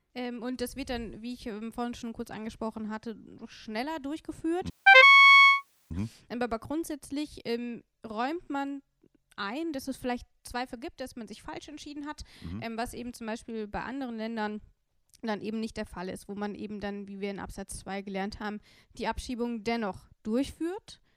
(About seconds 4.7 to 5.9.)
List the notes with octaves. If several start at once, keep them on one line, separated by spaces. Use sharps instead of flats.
G5
C5
C#6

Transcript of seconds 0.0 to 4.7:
Ähm, und das wird dann, wie ich ähm, vorhin schon kurz angesprochen hatte, schneller durchgeführt.